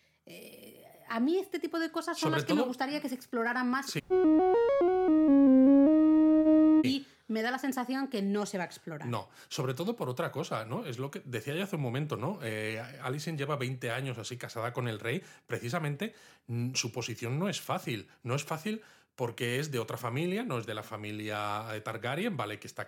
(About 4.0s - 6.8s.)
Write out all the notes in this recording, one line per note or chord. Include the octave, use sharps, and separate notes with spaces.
F#4
D#4
F#4
A#4
C#5
F4
F#4
D#4
C#4
C4
C#4
D#4
D#4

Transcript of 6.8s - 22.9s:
y me da la sensación que no se va a explorar. No, sobre todo por otra cosa, ¿no? Es lo que decía yo hace un momento, ¿no? Eh, Alicent lleva 20 años así casada con el rey. Precisamente mm, su posición no es fácil. No es fácil porque es de otra familia, no es de la familia de Targaryen, vale que está